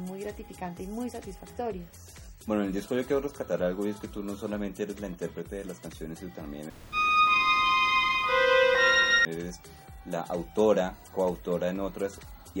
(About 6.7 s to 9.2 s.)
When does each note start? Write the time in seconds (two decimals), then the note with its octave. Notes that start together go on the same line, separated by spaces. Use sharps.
6.94 D#6
7.31 C6 D#6
8.27 B4 C5
8.78 F6 A#6